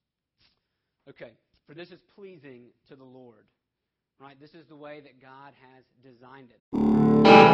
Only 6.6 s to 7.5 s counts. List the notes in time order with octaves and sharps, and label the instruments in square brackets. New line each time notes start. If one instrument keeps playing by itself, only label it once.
[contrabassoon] D1
[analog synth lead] D3
[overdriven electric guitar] C2 G3 [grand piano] E3 G#3 [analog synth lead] A4